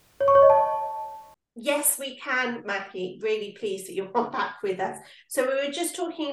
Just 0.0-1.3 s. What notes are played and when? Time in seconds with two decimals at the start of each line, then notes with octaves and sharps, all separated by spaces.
0.21 C#5
0.28 C#6
0.35 C#5
0.42 D#5
0.50 A5